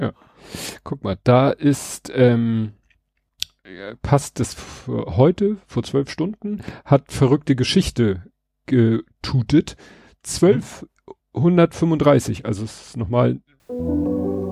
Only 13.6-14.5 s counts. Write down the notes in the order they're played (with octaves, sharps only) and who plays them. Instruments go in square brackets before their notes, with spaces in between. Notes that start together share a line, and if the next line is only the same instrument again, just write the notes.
[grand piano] B3
[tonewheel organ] E2 E3
[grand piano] D4
[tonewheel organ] F#2 F#3 [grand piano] B3
[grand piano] G4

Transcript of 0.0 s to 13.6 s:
Ja. Guck mal, da ist, ähm, passt das heute, vor zwölf Stunden, hat verrückte Geschichte getutet. 1235, also es ist nochmal,